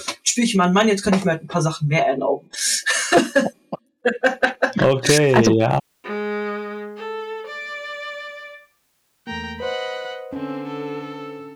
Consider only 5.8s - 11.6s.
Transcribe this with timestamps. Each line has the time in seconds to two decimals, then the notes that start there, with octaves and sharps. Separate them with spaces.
6.04 G#3
6.96 A4
7.46 D5
9.27 E2 A3 A#3 G5 A#5
9.60 B4 C5 D#5 F#5 B5
10.33 D3 C4 C#4
10.68 A4